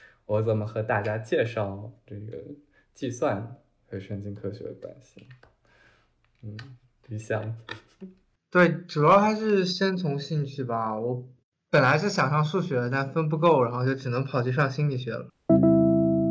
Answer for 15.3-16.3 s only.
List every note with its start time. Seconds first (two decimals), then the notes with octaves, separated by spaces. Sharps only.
15.49 F2 C#3 G3 C4 E4 E5
15.63 E4 E5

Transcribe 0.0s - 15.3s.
我怎么和大家介绍这个计算。和神经科学的关系，嗯，理想。对，主要还是先从兴趣吧。我本来是想上数学，但分不够，然后就只能跑去上心理学了。